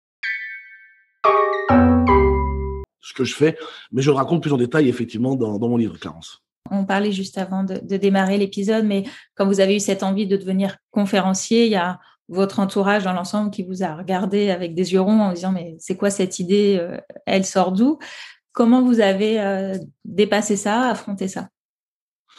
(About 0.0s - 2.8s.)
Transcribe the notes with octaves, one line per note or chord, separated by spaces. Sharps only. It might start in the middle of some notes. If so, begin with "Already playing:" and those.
G6 A6 B6 C#7
G4 G#4 D#5 C#6 D6
A#6
A#6
F2 B3 C#5 G5 E6
C#2 G4 B5 C7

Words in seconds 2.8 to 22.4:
ce que je fais. Mais je le raconte plus en détail, effectivement, dans, dans mon livre, Clarence. On parlait juste avant de, de démarrer l'épisode, mais quand vous avez eu cette envie de devenir conférencier, il y a votre entourage dans l'ensemble qui vous a regardé avec des yeux ronds en disant mais c'est quoi cette idée euh, Elle sort d'où? Comment vous avez euh, dépassé ça, affronté ça?